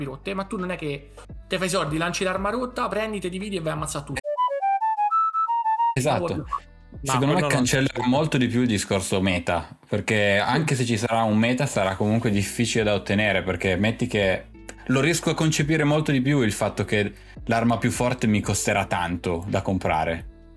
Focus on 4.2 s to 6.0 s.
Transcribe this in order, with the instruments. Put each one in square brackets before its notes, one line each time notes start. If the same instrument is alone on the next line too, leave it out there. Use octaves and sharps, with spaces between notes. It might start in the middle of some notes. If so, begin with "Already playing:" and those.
[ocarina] D5
B5
C#5
G5
A5
G#5
E6
E6
A#5
A5
A#5